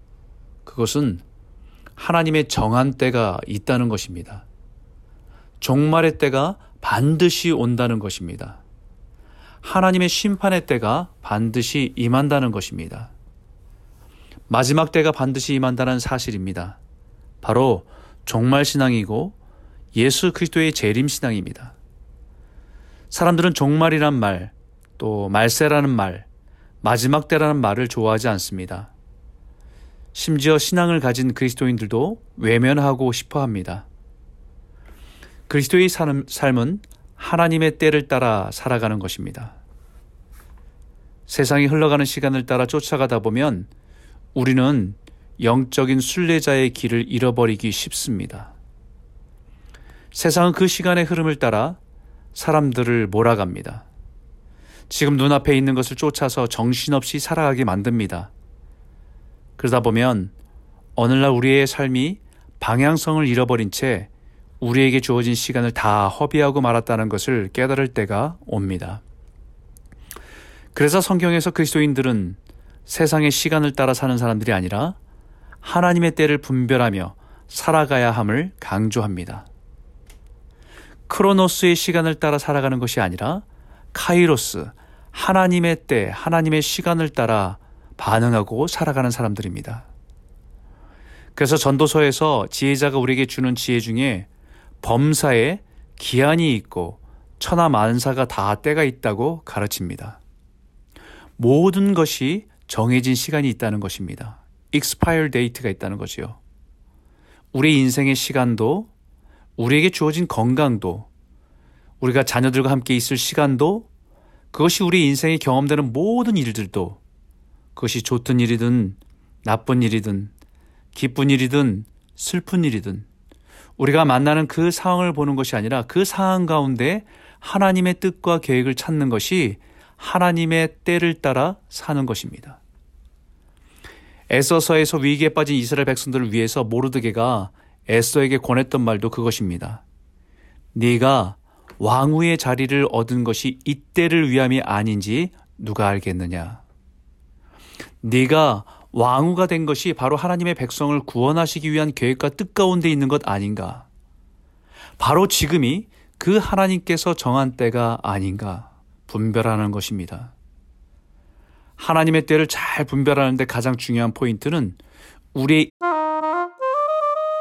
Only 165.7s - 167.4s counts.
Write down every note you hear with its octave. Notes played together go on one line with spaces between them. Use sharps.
F4
D#4
D#4
F4
C5
D5
D#5
D5
D#5